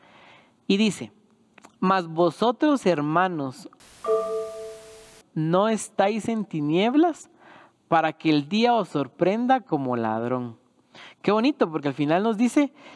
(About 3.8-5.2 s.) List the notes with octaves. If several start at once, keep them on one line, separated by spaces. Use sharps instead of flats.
A4 E5 D6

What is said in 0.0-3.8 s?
Y dice, mas vosotros hermanos,